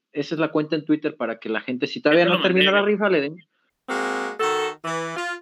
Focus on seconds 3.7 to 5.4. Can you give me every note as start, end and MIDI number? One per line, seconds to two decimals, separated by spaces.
3.89 4.30 56
3.89 4.30 58
3.89 4.30 60
3.89 4.30 66
4.39 4.68 51
4.39 4.68 66
4.39 4.68 69
4.84 5.15 52
5.16 5.32 65